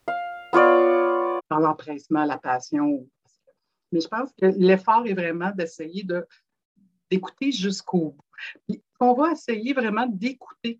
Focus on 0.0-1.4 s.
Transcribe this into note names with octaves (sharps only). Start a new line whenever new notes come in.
F5
B3 F4 C#5 D5